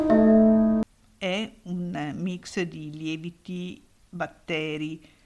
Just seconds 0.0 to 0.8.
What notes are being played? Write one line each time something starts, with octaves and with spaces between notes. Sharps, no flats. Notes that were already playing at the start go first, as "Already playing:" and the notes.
Already playing: D#4 E4
A3 E5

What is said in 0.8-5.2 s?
è un mix di lieviti, batteri,